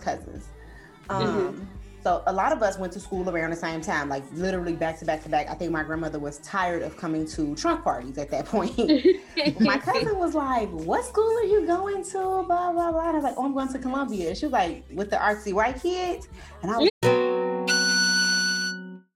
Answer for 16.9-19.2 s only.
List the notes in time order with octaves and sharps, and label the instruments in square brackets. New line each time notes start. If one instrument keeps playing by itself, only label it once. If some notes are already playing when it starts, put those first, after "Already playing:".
[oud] F#3 B3 C4
[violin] F#6